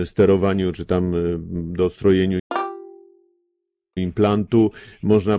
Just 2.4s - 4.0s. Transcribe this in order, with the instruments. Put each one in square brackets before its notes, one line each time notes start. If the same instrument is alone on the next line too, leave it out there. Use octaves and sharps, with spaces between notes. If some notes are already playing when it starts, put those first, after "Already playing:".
[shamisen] F4 G4